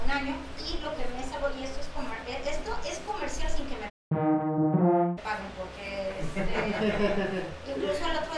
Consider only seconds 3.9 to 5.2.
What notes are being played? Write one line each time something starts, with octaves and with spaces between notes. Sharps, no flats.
D#3
D#3
D#3
F#3
F3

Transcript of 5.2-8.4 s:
paguen, porque este, incluso el otro